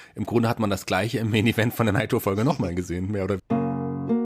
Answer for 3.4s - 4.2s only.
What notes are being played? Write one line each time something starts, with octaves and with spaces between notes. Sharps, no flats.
F#2 C#3 A#3
A#3 F#4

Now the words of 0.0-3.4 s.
Im Grunde hat man das gleiche im Main-Event von der Nitro-Folge nochmal gesehen, mehr oder